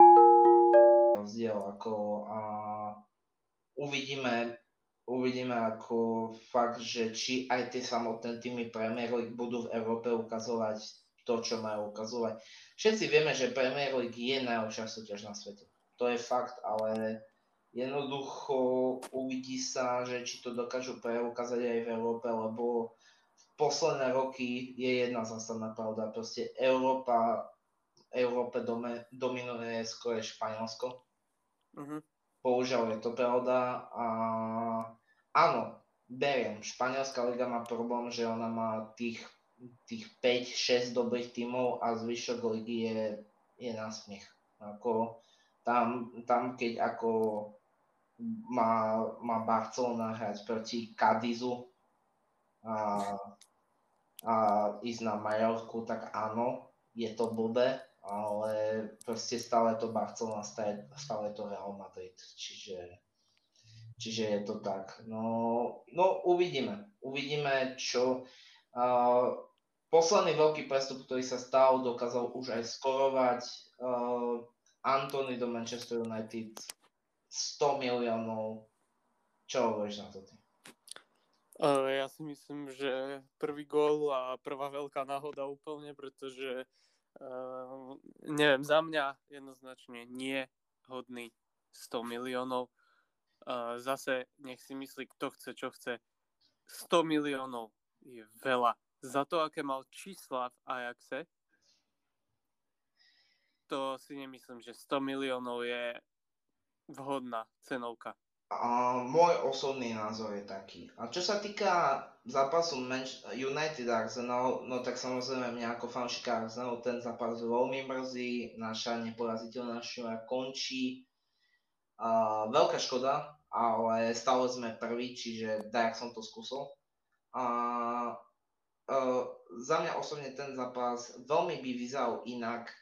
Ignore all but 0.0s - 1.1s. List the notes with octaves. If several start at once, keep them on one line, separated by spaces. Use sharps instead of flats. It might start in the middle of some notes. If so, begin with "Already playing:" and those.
Already playing: F4 G#5
A#4
F4
D5